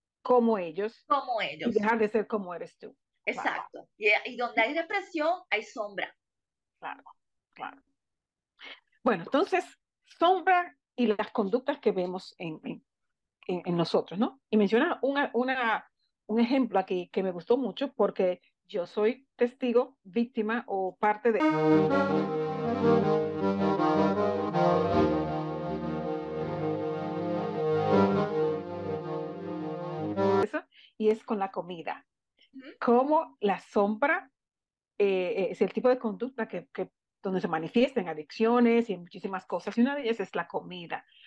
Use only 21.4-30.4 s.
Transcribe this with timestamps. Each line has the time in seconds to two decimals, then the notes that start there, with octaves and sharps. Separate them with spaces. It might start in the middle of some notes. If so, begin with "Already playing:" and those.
Already playing: D#4
21.52 D#3
21.70 G2
21.88 G2 C#4
22.08 D#3
22.14 C4
22.27 D#3
22.39 C4
22.45 G2
22.64 G2 A#3
22.72 C4
22.80 D#3 A#3
23.01 D#3 G#3
23.20 G2
23.39 G2 G3
23.59 D#3 G3
23.76 D#3 F3
23.96 G2 G3
24.14 G2 G#3
24.34 D#3
24.52 D#3 F3
24.71 G2
24.90 D#2 F3
25.09 D#3
25.27 D#3
25.46 D#2
25.65 D#2
25.84 D#3
26.03 D#3
26.21 D#2
26.40 G#2
26.59 D#3
26.78 D#3
26.96 G#2
27.16 G#2
27.34 D#3
27.53 D#3
27.71 G#2
27.90 G2 G3
28.10 D#3
28.16 G#3
28.28 D#3
28.40 F3
28.47 G2
28.66 G2
28.85 D#3
29.03 D#3
29.22 G2
29.41 G#2
29.60 D#3
29.79 D#3
29.97 G#2
30.16 G#2 G3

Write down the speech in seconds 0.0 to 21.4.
como ellos. Como ellos. Y dejar de ser como eres tú. Exacto. Y, y donde hay represión, hay sombra. Claro, claro. Bueno, entonces, sombra y las conductas que vemos en, en, en nosotros, ¿no? Y menciona una, una, un ejemplo aquí que me gustó mucho porque yo soy testigo, víctima o parte de